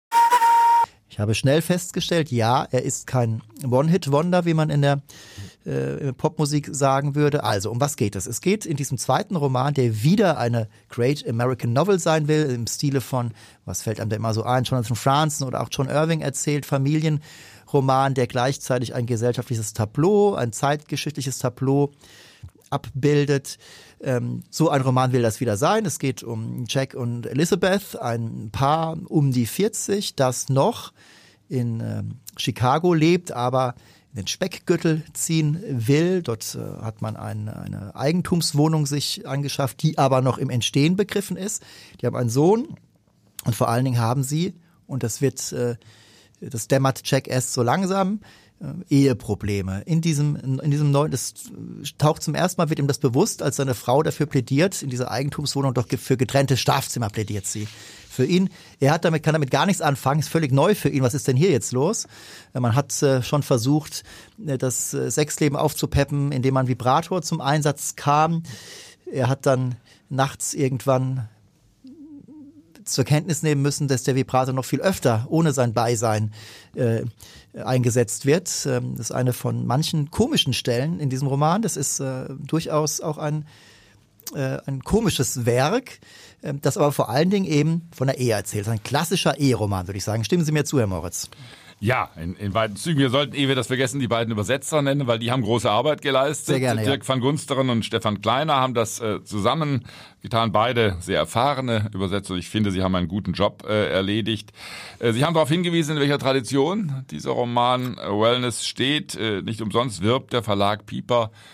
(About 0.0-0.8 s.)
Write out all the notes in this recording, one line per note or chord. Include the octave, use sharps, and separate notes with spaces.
A#5
B5
A#5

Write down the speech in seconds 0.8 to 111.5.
Ich habe schnell festgestellt, ja, er ist kein One-Hit-Wonder, wie man in der äh, Popmusik sagen würde. Also, um was geht es? Es geht in diesem zweiten Roman, der wieder eine Great American Novel sein will, im Stile von, was fällt einem da immer so ein, Jonathan Franzen oder auch John Irving erzählt, Familienroman, der gleichzeitig ein gesellschaftliches Tableau, ein zeitgeschichtliches Tableau abbildet. Ähm, so ein Roman will das wieder sein. Es geht um Jack und Elizabeth, ein Paar um die 40, das noch in ähm, Chicago lebt, aber den Speckgürtel ziehen will. Dort äh, hat man ein, eine Eigentumswohnung sich angeschafft, die aber noch im Entstehen begriffen ist. Die haben einen Sohn und vor allen Dingen haben sie, und das wird, äh, das dämmert Jack erst so langsam, äh, Eheprobleme. In diesem, in diesem neuen, das taucht zum ersten Mal, wird ihm das bewusst, als seine Frau dafür plädiert, in dieser Eigentumswohnung doch für getrennte Schlafzimmer plädiert sie. Für ihn, er hat damit, kann damit gar nichts anfangen, ist völlig neu für ihn. Was ist denn hier jetzt los? Äh, Man hat äh, schon versucht, äh, das Sexleben aufzupeppen, indem man Vibrator zum Einsatz kam. Er hat dann nachts irgendwann zur Kenntnis nehmen müssen, dass der Vibrator noch viel öfter ohne sein Beisein äh, eingesetzt wird. Ähm, das ist eine von manchen komischen Stellen in diesem Roman. Das ist äh, durchaus auch ein äh, ein komisches Werk, äh, das aber vor allen Dingen eben von der Ehe erzählt. Ein klassischer Eheroman, würde ich sagen. Stimmen Sie mir zu, Herr Moritz? Ja, in, in weiten Zügen. Wir sollten, ehe wir das vergessen, die beiden Übersetzer nennen, weil die haben große Arbeit geleistet. Sehr gerne, Dirk ja. van Gunsteren und Stefan Kleiner haben das äh, zusammen getan. Beide sehr erfahrene Übersetzer. Ich finde, sie haben einen guten Job äh, erledigt. Äh, sie haben darauf hingewiesen, in welcher Tradition dieser Roman äh, Wellness steht. Äh, nicht umsonst wirbt der Verlag Pieper